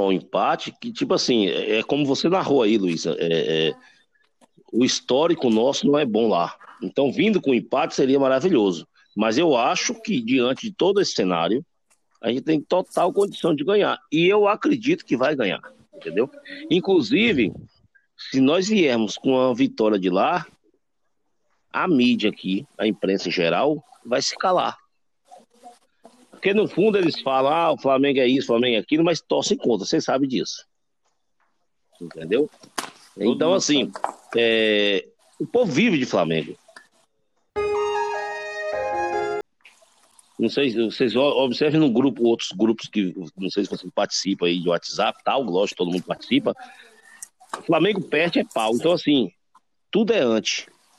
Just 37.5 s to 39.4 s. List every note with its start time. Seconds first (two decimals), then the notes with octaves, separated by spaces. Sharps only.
37.56 G#4 D#6
37.75 A#5
37.95 G#5
38.14 D#5
38.73 C5 G#5
38.93 F4 G#5
39.13 G#4 F5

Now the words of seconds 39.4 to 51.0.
Não sei, se vocês observem no grupo, outros grupos que não sei se você participa aí de WhatsApp, tal, lógico, todo mundo participa. O Flamengo perde é pau. Então, assim, tudo é antes.